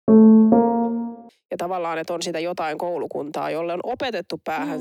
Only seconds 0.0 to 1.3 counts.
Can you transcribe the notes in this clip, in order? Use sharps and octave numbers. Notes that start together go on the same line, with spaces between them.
A3
A#3